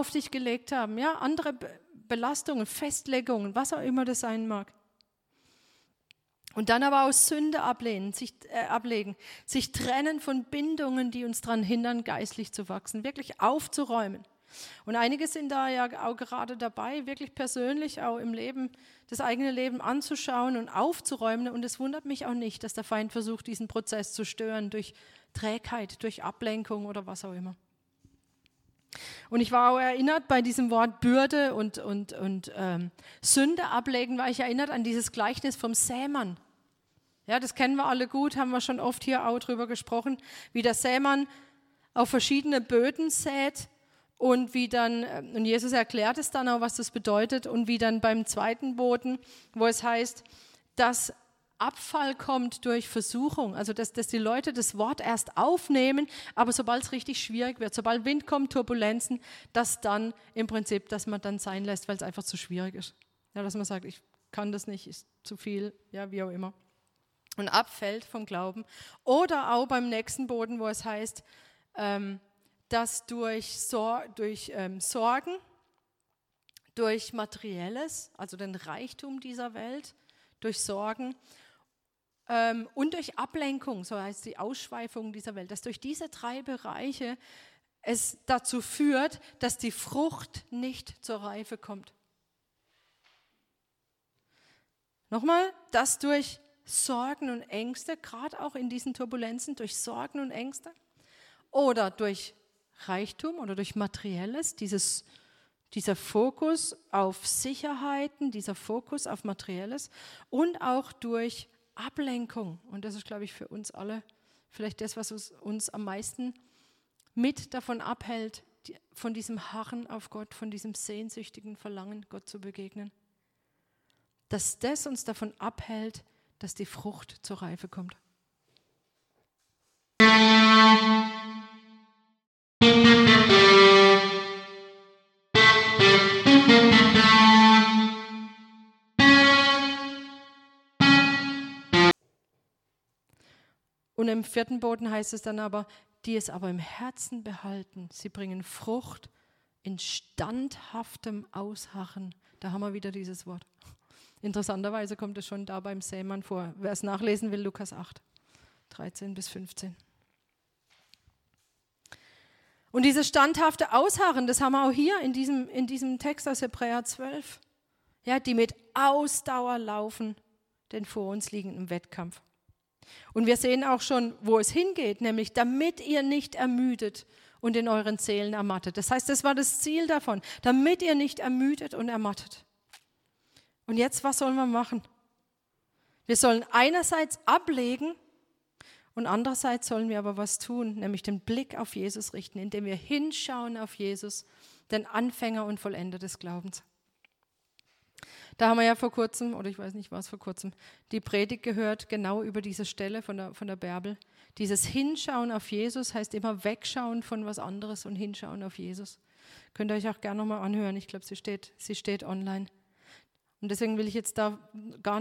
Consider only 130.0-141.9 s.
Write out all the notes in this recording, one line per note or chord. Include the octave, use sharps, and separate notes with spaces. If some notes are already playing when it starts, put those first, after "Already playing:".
Already playing: A3
A#3
A#3
A3
G3
A3
G3
C#4
A#3
A3
A3
C#4
C#4
F3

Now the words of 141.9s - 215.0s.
Und im vierten Boden heißt es dann aber, die es aber im Herzen behalten, sie bringen Frucht in standhaftem Ausharren. Da haben wir wieder dieses Wort. Interessanterweise kommt es schon da beim Sämann vor. Wer es nachlesen will, Lukas 8, 13 bis 15. Und dieses standhafte Ausharren, das haben wir auch hier in diesem, in diesem Text aus Hebräer 12. Ja, die mit Ausdauer laufen den vor uns liegenden Wettkampf. Und wir sehen auch schon, wo es hingeht, nämlich damit ihr nicht ermüdet und in euren Seelen ermattet. Das heißt, das war das Ziel davon, damit ihr nicht ermüdet und ermattet. Und jetzt, was sollen wir machen? Wir sollen einerseits ablegen und andererseits sollen wir aber was tun, nämlich den Blick auf Jesus richten, indem wir hinschauen auf Jesus, den Anfänger und Vollender des Glaubens. Da haben wir ja vor kurzem, oder ich weiß nicht, was vor kurzem, die Predigt gehört, genau über diese Stelle von der, von der Bärbel. Dieses Hinschauen auf Jesus heißt immer wegschauen von was anderes und hinschauen auf Jesus. Könnt ihr euch auch gerne nochmal anhören. Ich glaube, sie steht, sie steht online. Und deswegen will ich jetzt da gar